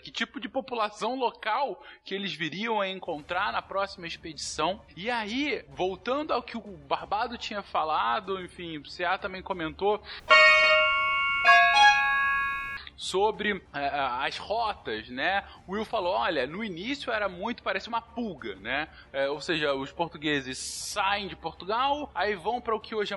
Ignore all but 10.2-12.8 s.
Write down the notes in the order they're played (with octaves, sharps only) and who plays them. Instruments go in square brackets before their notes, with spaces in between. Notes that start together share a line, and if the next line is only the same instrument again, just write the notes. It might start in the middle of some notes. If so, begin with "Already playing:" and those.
[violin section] D#5 [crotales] C#6 F6 C#7 F7
[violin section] F5 [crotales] C#6 G#6 D#7
[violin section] G#5